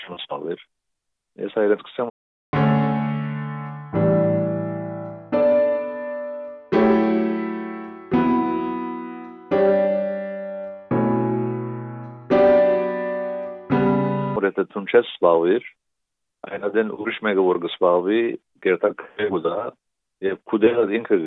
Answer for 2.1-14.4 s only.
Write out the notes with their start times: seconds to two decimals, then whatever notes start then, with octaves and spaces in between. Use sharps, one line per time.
2.53 D3 A3 C#4
3.93 A2 E3 G3 D4
5.32 B3 D4 A4 D5
6.72 F#3 A3 E4 G4 C#5
8.11 F#3 B3 E4
9.51 G3 D4 G4 C#5
10.91 B2 A3 C#4 E4
12.30 F#3 B3 D4 G4 D5
13.70 C#3 G3 B3